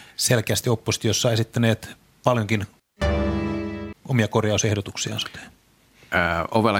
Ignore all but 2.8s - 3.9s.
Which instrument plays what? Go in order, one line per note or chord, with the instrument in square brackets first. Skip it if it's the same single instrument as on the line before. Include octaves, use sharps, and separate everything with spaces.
[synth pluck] D2 G2 D5 [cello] G#3 E4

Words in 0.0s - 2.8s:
selkeästi oppositiossa esittäneet paljonkin